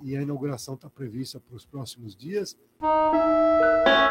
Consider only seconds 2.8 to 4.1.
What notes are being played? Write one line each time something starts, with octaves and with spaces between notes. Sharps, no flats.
D#4
D#4 E5
A#4 F#6
C#4